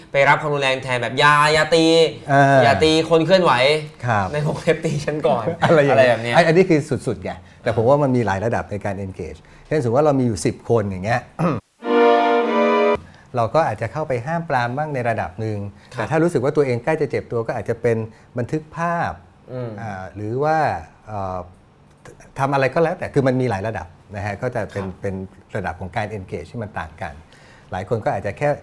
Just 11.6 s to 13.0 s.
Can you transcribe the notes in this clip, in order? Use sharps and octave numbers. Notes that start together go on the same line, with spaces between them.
B3 D4 F4 A#4 D5
A#3 D#4 G#4 B4 D5